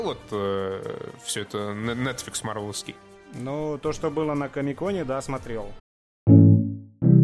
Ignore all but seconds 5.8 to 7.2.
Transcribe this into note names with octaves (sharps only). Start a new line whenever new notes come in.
G#2 E3 A3 C#4
C3 E3 G3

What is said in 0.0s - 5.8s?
вот все это Netflix марвеловский? Ну, то, что было на Комиконе, да, смотрел.